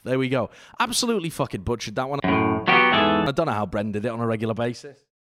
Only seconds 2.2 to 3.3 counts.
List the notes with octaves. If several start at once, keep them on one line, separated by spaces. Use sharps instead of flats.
F#2 A2
F#3 B3 F#4 G4
E2 G#2 E3 G#4 A4